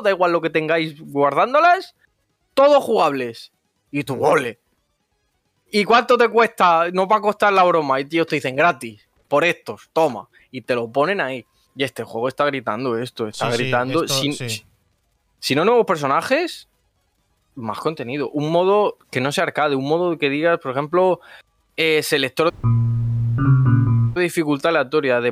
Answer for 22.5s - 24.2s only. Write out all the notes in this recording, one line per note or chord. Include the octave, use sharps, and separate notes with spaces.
A#2
C#3
C3
A#2 C#3
A#2